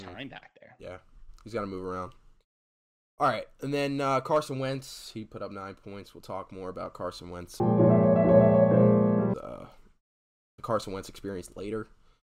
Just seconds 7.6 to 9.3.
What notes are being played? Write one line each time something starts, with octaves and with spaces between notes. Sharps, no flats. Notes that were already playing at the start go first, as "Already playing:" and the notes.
Already playing: A#2 F3 G#3 G5 G#5
A#2 F3 G#3 C#5
E5
C#5
E5
A#2 F3 G#3 C#5
E5
C#5
A#2 F3 G#3 C5
G3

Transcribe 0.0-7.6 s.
time back there. Yeah, he's got to move around. All right, and then uh, Carson Wentz. He put up nine points. We'll talk more about Carson Wentz.